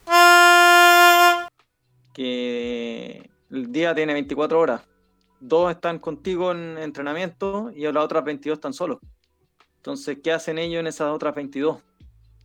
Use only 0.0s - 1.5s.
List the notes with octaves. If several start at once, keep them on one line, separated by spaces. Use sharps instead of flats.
F4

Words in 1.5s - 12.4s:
que el día tiene 24 horas, dos están contigo en entrenamiento y las otras 22 están solos. Entonces, ¿qué hacen ellos en esas otras 22?